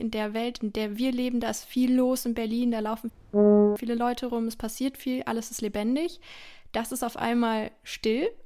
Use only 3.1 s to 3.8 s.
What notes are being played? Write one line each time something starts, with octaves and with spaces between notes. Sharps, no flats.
G#3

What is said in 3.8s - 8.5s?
viele Leute rum, es passiert viel, alles ist lebendig. Das ist auf einmal still